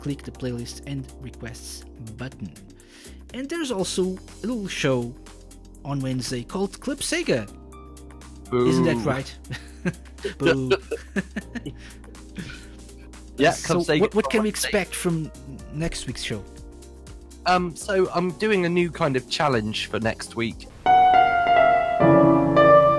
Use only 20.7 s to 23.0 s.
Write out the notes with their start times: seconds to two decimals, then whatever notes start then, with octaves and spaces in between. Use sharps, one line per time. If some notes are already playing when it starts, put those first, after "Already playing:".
20.86 F#5
21.14 F5
21.47 F5
21.56 E5
22.00 F2 C#3 E3 D5
22.56 D5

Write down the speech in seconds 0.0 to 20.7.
Click the playlist and requests button. And there's also a little show on Wednesday called Club Sega. Isn't that right? Boo. Yeah, so what, what can we expect from next week's show? Um, so I'm doing a new kind of challenge for next week.